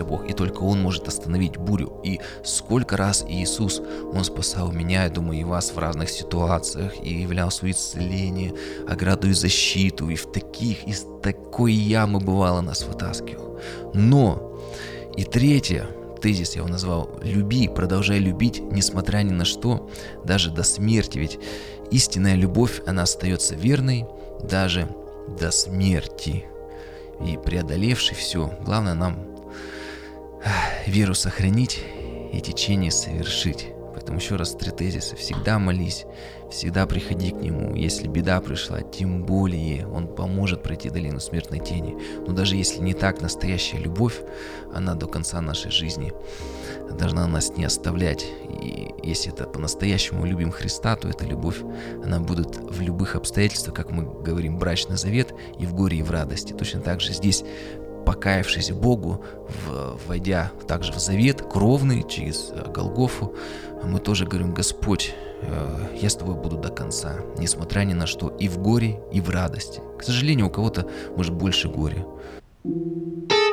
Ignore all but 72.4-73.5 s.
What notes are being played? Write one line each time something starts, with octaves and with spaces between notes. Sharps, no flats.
E3 F3
G#4 A4 A5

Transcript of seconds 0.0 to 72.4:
Бог, и только Он может остановить бурю. И сколько раз Иисус, Он спасал меня, я думаю, и вас в разных ситуациях, и являл свое исцеление, ограду и защиту, и в таких, из такой ямы бывало нас вытаскивал. Но и третье, тезис я его назвал «Люби, продолжай любить, несмотря ни на что, даже до смерти». Ведь истинная любовь, она остается верной даже до смерти. И преодолевший все, главное нам веру сохранить и течение совершить. Поэтому еще раз три тезиса. Всегда молись, всегда приходи к Нему. Если беда пришла, тем более Он поможет пройти долину смертной тени. Но даже если не так, настоящая любовь, она до конца нашей жизни должна нас не оставлять. И если это по-настоящему любим Христа, то эта любовь, она будет в любых обстоятельствах, как мы говорим, брачный завет и в горе, и в радости. Точно так же здесь покаявшись Богу, войдя также в завет кровный через э, Голгофу, мы тоже говорим, Господь, э, я с тобой буду до конца, несмотря ни на что, и в горе, и в радости. К сожалению, у кого-то может больше горя,